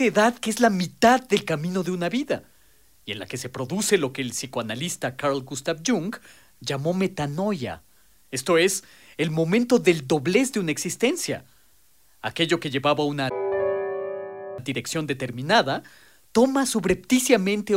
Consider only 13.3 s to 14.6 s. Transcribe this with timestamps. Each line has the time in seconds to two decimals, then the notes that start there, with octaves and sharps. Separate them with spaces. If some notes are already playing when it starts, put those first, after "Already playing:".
Already playing: G3 B3 E4 G#4 B4
13.52 D5
13.59 C#5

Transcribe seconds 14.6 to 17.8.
dirección determinada toma subrepticiamente